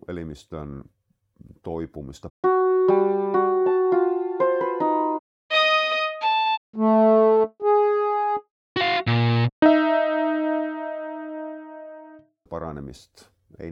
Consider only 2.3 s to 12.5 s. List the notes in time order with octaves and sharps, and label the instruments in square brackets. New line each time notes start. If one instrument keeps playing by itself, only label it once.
[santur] F#4
G3
F#4
A5
F4
C5
B4
D#4
[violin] D#5 D#6
A5
[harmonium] A3
G#4
[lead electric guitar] F#4 F5
A#2
[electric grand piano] D#4 E5